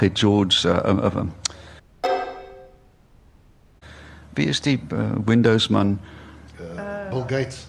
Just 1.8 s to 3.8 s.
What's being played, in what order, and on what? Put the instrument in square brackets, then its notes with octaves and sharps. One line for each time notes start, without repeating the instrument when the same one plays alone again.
[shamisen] G4 C5 F#5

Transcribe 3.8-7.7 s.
wie is die uh, Windows man Bill Gates.